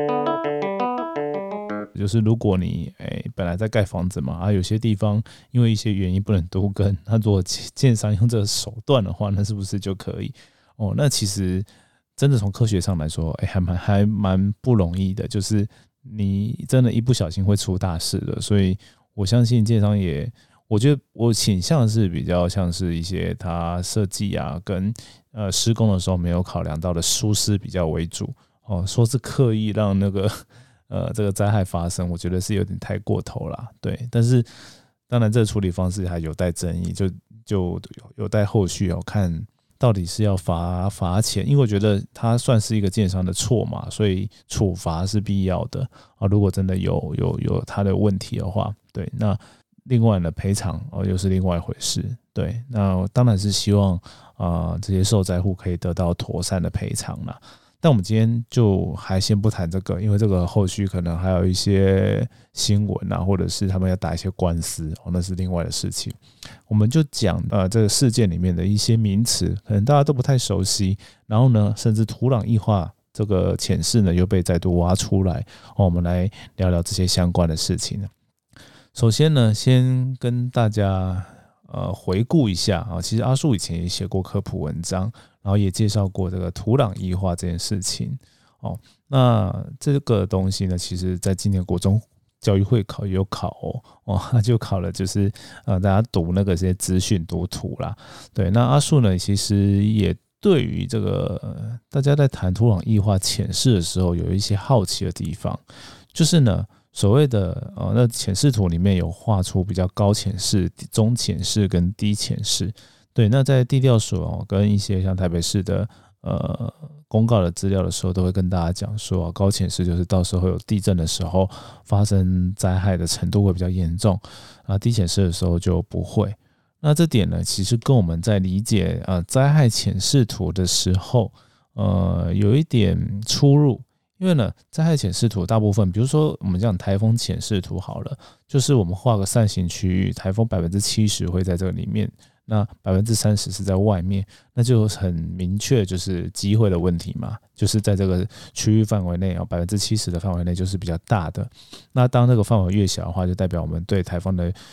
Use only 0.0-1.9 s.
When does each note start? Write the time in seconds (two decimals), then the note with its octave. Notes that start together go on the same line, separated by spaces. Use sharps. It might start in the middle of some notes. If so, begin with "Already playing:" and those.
Already playing: D3
0.09 B3
0.26 E4
0.44 D3
0.62 G3
0.80 B3
0.98 E4
1.16 D3
1.34 G3
1.51 G#3
1.70 G#2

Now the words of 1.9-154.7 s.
就是如果你哎本来在盖房子嘛，啊有些地方因为一些原因不能都跟，那如果建商用这个手段的话，那是不是就可以？哦，那其实真的从科学上来说，哎，还蛮还蛮不容易的。就是你真的，一不小心会出大事的。所以我相信建商也。我觉得我倾向是比较像是一些它设计啊，跟呃施工的时候没有考量到的舒适比较为主哦。说是刻意让那个呃这个灾害发生，我觉得是有点太过头了。对，但是当然这个处理方式还有待争议，就就有待后续哦，看到底是要罚罚钱，因为我觉得它算是一个建商的错嘛，所以处罚是必要的啊。如果真的有有有他的问题的话，对那。另外呢，赔偿哦又是另外一回事。对，那当然是希望啊这些受灾户可以得到妥善的赔偿了。但我们今天就还先不谈这个，因为这个后续可能还有一些新闻啊，或者是他们要打一些官司哦，那是另外的事情。我们就讲呃这个事件里面的一些名词，可能大家都不太熟悉。然后呢，甚至土壤异化这个浅事呢又被再度挖出来哦，我们来聊聊这些相关的事情呢。首先呢，先跟大家呃回顾一下啊，其实阿树以前也写过科普文章，然后也介绍过这个土壤异化这件事情哦。那这个东西呢，其实在今年国中教育会考有考哦，哦， 那就考了，就是呃大家读那个些资讯读土啦。对，那阿树呢，其实也对于这个大家在谈土壤异化浅示的时候，有一些好奇的地方，就是呢。所谓的呃，那浅视图里面有画出比较高浅视、中浅视跟低浅视。对，那在地调所跟一些像台北市的呃公告的资料的时候，都会跟大家讲说，高浅视就是到时候有地震的时候发生灾害的程度会比较严重，啊，低浅视的时候就不会。那这点呢，其实跟我们在理解呃灾害浅视图的时候，呃，有一点出入。因为呢，灾害浅视图大部分，比如说我们讲台风浅视图好了，就是我们画个扇形区域，台风百分之七十会在这里面，那百分之三十是在外面，那就很明确就是机会的问题嘛，就是在这个区域范围内啊，百分之七十的范围内就是比较大的。那当这个范围越小的话，就代表我们对台风的